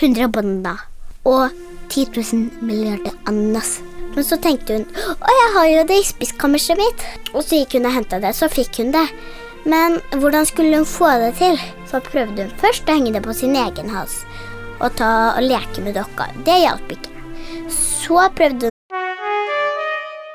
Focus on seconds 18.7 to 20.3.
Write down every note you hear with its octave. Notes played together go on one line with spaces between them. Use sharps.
F#4
G#4
D5
D#5